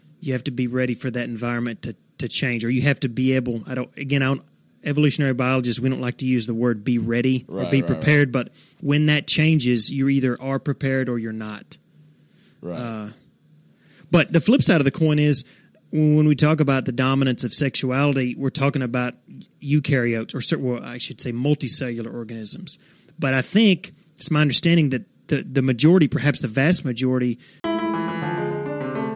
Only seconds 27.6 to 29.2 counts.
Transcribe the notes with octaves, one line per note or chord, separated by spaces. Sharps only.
G#3 E4
A3 E4
G#3
E3
E3
D3 F3
G#3
G#3
D4
C3
A3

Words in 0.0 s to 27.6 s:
you have to be ready for that environment to to change, or you have to be able. I don't again. I don't, evolutionary biologists we don't like to use the word be ready or be right, right. prepared, but when that changes, you either are prepared or you're not. Right. Uh, but the flip side of the coin is when we talk about the dominance of sexuality, we're talking about eukaryotes, or well, I should say multicellular organisms. But I think it's my understanding that the, the majority, perhaps the vast majority